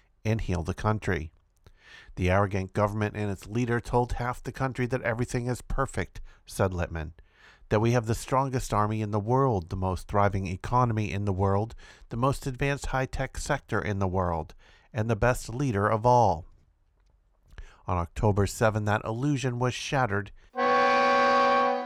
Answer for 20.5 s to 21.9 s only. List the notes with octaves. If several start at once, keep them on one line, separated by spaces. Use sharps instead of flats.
B3 C#5 G5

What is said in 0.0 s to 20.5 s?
and heal the country. The arrogant government and its leader told half the country that everything is perfect, said Littman. That we have the strongest army in the world, the most thriving economy in the world, the most advanced high tech sector in the world, and the best leader of all. On October 7, that illusion was shattered